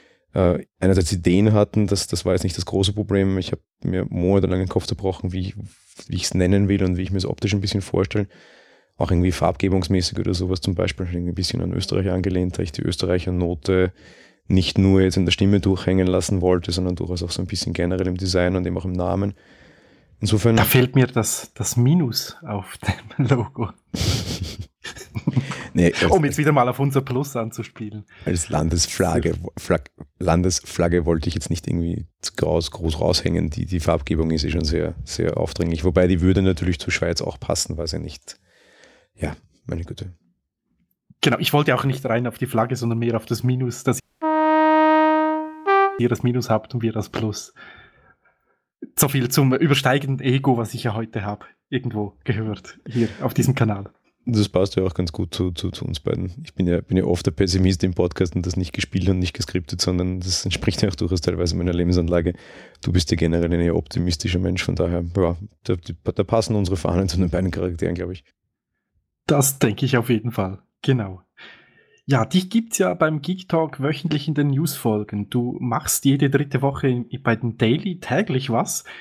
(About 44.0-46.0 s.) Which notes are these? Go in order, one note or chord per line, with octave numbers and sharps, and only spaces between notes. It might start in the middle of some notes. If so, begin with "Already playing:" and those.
D#4
G4